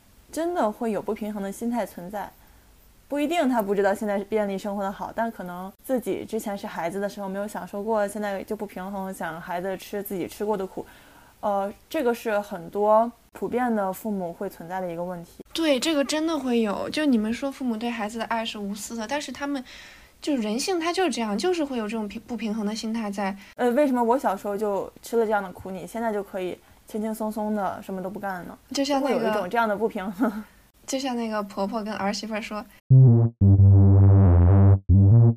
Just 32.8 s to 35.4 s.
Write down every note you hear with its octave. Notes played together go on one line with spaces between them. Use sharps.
C3
A#2
G2
G2
F2
G2
F2
G2
A#2